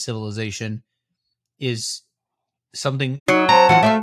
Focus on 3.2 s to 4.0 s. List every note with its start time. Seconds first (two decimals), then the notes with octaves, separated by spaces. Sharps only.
3.28 F#3 D#4
3.49 C4 A5 A#5
3.69 E3 F4 F#4 F#5
3.83 A3 D5 E5 F5